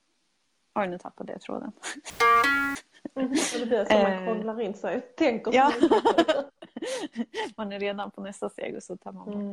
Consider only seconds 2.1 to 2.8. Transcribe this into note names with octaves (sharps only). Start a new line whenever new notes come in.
A#3
C#4